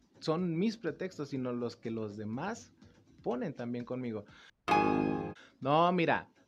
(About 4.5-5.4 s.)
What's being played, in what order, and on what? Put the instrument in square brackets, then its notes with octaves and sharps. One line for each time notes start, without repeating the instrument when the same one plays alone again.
[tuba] G#1 [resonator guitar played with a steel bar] F2 G#5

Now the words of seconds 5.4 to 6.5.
No, mira,